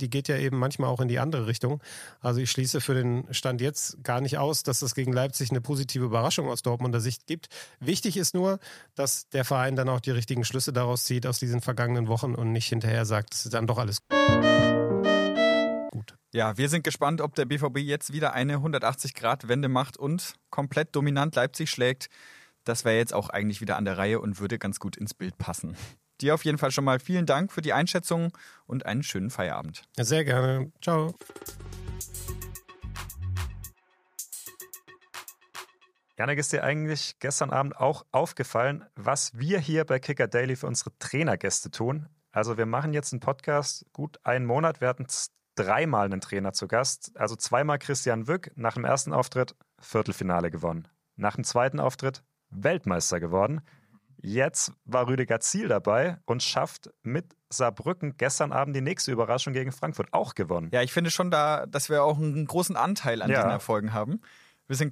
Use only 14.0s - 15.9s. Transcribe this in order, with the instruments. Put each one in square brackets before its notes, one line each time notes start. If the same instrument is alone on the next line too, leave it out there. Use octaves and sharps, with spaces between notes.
[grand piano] D4 [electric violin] C#5
[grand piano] A#2
[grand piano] D4 [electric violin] D#5
[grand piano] A#2
A#3
G3
[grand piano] D4 [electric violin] D#5
[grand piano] D4
[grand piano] A#3 [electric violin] E5
[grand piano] D4
D4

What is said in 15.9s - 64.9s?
gut. Ja, wir sind gespannt, ob der BVB jetzt wieder eine 180-Grad-Wende macht und komplett dominant Leipzig schlägt. Das wäre jetzt auch eigentlich wieder an der Reihe und würde ganz gut ins Bild passen. Dir auf jeden Fall schon mal vielen Dank für die Einschätzung und einen schönen Feierabend. Ja, sehr gerne. Ciao. Janik, ist dir eigentlich gestern Abend auch aufgefallen, was wir hier bei Kicker Daily für unsere Trainergäste tun? Also wir machen jetzt einen Podcast gut einen Monat. Wir hatten dreimal einen Trainer zu Gast. Also zweimal Christian Wück, nach dem ersten Auftritt Viertelfinale gewonnen. Nach dem zweiten Auftritt Weltmeister geworden. Jetzt war Rüdiger Ziel dabei und schafft mit Saarbrücken gestern Abend die nächste Überraschung gegen Frankfurt auch gewonnen. Ja, ich finde schon da, dass wir auch einen großen Anteil an ja. diesen Erfolgen haben. Wir sind